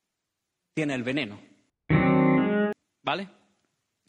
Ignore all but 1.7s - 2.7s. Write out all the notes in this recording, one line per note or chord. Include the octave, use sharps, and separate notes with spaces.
D#3 F#3 C4 D4
G#3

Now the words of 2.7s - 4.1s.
¿Vale?